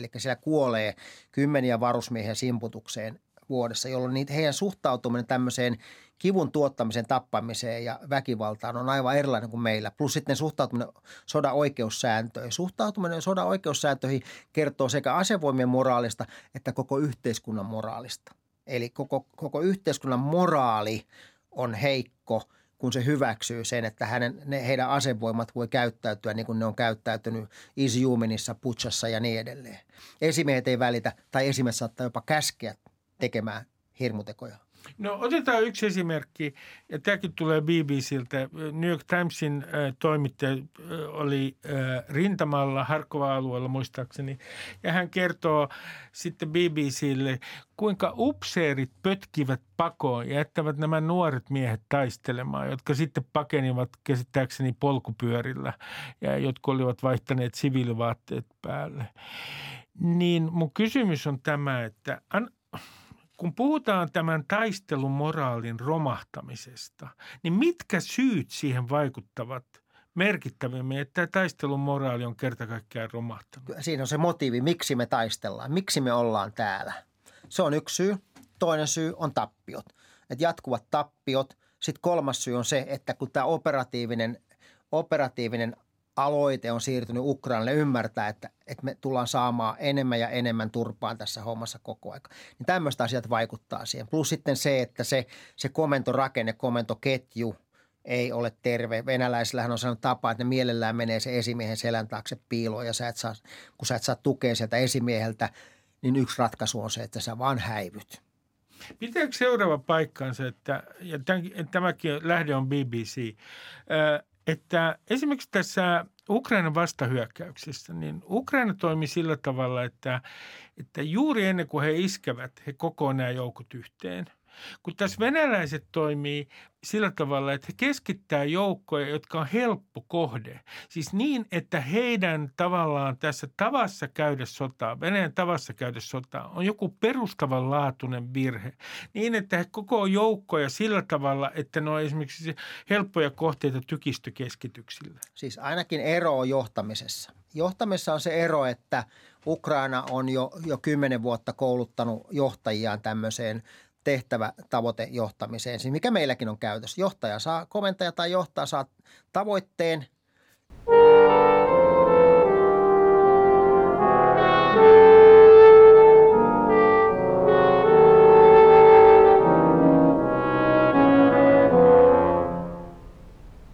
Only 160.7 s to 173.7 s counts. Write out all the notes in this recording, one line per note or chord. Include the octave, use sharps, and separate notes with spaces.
G1 G2 D3 G3 G#4 A#4
A4 B4
F2 C#3 E3 A3 A#4 C5
A4 B4
G2 D#3 G#3 F4 G4
F#1 F2 C3
E2 C3 E3 G#3 F#4 G#4
F#4 G#4
F#2 D#3 G#3 G4 A4
F#1 F#2 D#3
G2 D3 F3 A#3 G#4 A#4
G4 A4
F2 C3 D#3 F#3
F#4 G#4
D#2 D#3 F#3 A3 G4 A4
D#2 D#3 F#3
F2 C#3 E3 G3 A#3 C#4 D#4
C#4 D#4
C2 B2 G#3 C#4 D#4
A#1 G#2 E3 G#3 B3 C#4
B3 C#4
F2 C#3 F3 B3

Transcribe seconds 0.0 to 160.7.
eli siellä kuolee kymmeniä varusmiehiä simputukseen vuodessa, jolloin niitä, heidän suhtautuminen tämmöiseen kivun tuottamiseen, tappamiseen ja väkivaltaan on aivan erilainen kuin meillä. Plus sitten suhtautuminen sodan oikeussääntöihin. Suhtautuminen sodan oikeussääntöihin kertoo sekä asevoimien moraalista että koko yhteiskunnan moraalista. Eli koko, koko yhteiskunnan moraali on heikko, kun se hyväksyy sen, että hänen, ne, heidän asevoimat voi käyttäytyä niin kuin ne on käyttäytynyt Isjuminissa, Putsassa ja niin edelleen. Esimiehet ei välitä tai esimies saattaa jopa käskeä tekemään hirmutekoja. No otetaan yksi esimerkki, ja tämäkin tulee BBCltä. New York Timesin äh, toimittaja äh, oli äh, rintamalla Harkova-alueella muistaakseni, ja hän kertoo sitten BBClle, kuinka upseerit pötkivät pakoon ja jättävät nämä nuoret miehet taistelemaan, jotka sitten pakenivat käsittääkseni polkupyörillä ja jotka olivat vaihtaneet siviilivaatteet päälle. Niin mun kysymys on tämä, että an, kun puhutaan tämän taistelun moraalin romahtamisesta, niin mitkä syyt siihen vaikuttavat merkittävimmin, että taistelun moraali on kerta kaikkiaan romahtanut? Siinä on se motiivi, miksi me taistellaan, miksi me ollaan täällä. Se on yksi syy. Toinen syy on tappiot. että jatkuvat tappiot. Sitten kolmas syy on se, että kun tämä operatiivinen, operatiivinen aloite on siirtynyt Ukrainalle ymmärtää, että, että me tullaan saamaan enemmän ja enemmän turpaan tässä hommassa koko aika. Niin tämmöistä asiat vaikuttaa siihen. Plus sitten se, että se, se komentorakenne, komentoketju ei ole terve. Venäläisillähän on sellainen tapa, että ne mielellään menee se esimiehen selän taakse piiloon ja sä et saa, kun sä et saa tukea sieltä esimieheltä, niin yksi ratkaisu on se, että sä vaan häivyt. Pitääkö seuraava paikkaansa, että, ja tämäkin lähde on BBC, että esimerkiksi tässä Ukrainan vastahyökkäyksessä, niin Ukraina toimi sillä tavalla, että, että juuri ennen kuin he iskevät, he kokoavat nämä joukot yhteen– kun tässä venäläiset toimii sillä tavalla, että he keskittää joukkoja, jotka on helppo kohde. Siis niin, että heidän tavallaan tässä tavassa käydä sotaa, Venäjän tavassa käydä sotaa, on joku perustavanlaatuinen virhe. Niin, että he koko joukkoja sillä tavalla, että ne on esimerkiksi helppoja kohteita tykistökeskityksille. Siis ainakin ero on johtamisessa. Johtamisessa on se ero, että Ukraina on jo, jo kymmenen vuotta kouluttanut johtajiaan tämmöiseen tehtävä tavoite johtamiseen, siis mikä meilläkin on käytössä. Johtaja saa, komentaja tai johtaja saa tavoitteen